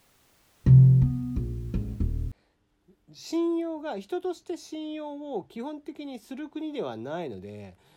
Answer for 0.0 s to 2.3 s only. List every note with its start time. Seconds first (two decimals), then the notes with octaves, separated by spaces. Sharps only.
0.66 C3 F3
1.02 B3
1.36 A#1
1.74 A1 G#2
2.00 D#1